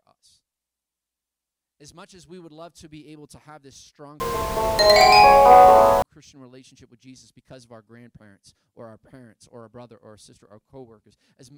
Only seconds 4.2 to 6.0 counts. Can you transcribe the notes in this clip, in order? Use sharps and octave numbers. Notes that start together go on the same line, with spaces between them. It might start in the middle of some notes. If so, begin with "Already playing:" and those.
Already playing: A#3 C5
A3
A3
G#3 D#5
E5
F#5
G#3 G5
G#5
C#5
B3
A3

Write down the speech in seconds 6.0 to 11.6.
Christian relationship with Jesus because of our grandparents or our parents or a brother or a sister or coworkers, as,